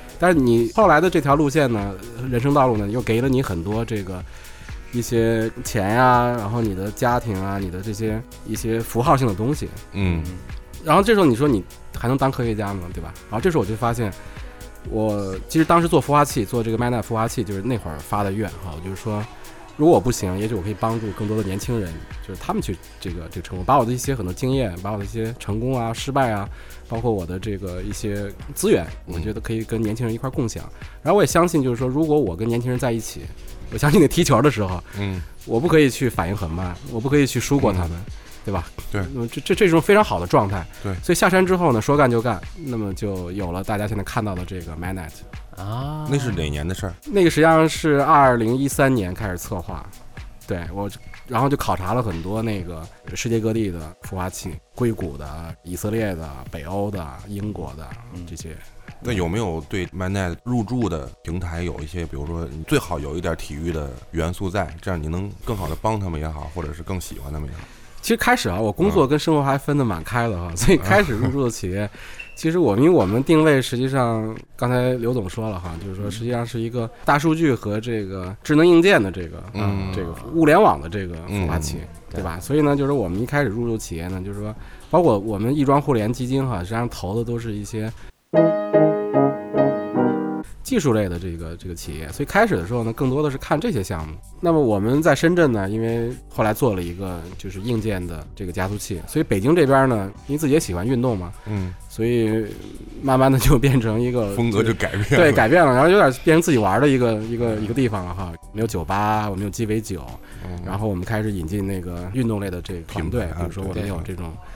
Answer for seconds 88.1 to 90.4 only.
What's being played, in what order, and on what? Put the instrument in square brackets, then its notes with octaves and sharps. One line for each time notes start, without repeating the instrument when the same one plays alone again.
[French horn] E3 [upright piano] G#3 D#4 G#4 D#5
[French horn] D#3 [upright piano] G#3 D#4 G#4 D#5
[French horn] C#3 [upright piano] G#3 D#4 G#4 D#5
[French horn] C#3 [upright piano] G#3 D#4 G#4 D#5
[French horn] B2 [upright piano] D#3 G3 B3 G4 A#4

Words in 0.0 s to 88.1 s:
但是你后来的这条路线呢，人生道路呢，又给了你很多这个一些钱呀、然后你的家庭啊，你的这些一些符号性的东西。嗯然后这时候你说你还能当科学家吗？对吧？然后这时候我就发现，我其实当时做孵化器，做这个 MyNet 孵化器，就是那会儿发的愿哈，我就是说，如果我不行，也许我可以帮助更多的年轻人，就是他们去这个这个成功，把我的一些很多经验，把我的一些成功啊、失败啊，包括我的这个一些资源，我觉得可以跟年轻人一块儿共享。然后我也相信，就是说，如果我跟年轻人在一起，我相信你踢球的时候，嗯，我不可以去反应很慢，我不可以去输过他们，对吧？对那么这这这是一种非常好的状态。对所以下山之后呢，说干就干，那么就有了大家现在看到的这个 MyNet。啊，那是哪年的事儿？那个实际上是二零一三年开始策划，对我，然后就考察了很多那个世界各地的孵化器，硅谷的、以色列的、北欧的、英国的这些。那有没有对 MyNet 入驻的平台有一些，比如说你最好有一点体育的元素在，这样你能更好的帮他们也好，或者是更喜欢他们也好。其实开始啊，我工作跟生活还分得蛮开的哈，所以开始入驻的企业，其实我因为我们定位实际上刚才刘总说了哈，就是说实际上是一个大数据和这个智能硬件的这个嗯。这个物联网的这个孵化器，嗯对吧？所以呢，就是我们一开始入驻企业呢，就是说，包括我们亦庄互联基金哈，实际上投的都是一些